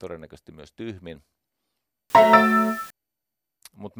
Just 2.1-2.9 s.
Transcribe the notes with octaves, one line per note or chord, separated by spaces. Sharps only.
F#3 A3 E5 A#5
E6 A6 D7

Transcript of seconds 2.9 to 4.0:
Mutta